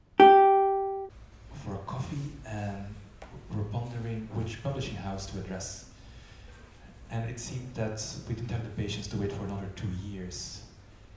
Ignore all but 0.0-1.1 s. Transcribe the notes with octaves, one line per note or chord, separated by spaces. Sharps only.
G4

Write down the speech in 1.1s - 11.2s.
for a coffee and were pondering which publishing house to address. And it seemed that we didn't have the patience to wait for another two years.